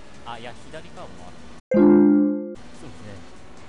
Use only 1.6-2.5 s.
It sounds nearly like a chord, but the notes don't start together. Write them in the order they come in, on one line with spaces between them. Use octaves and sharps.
C5 G#3 F4 D4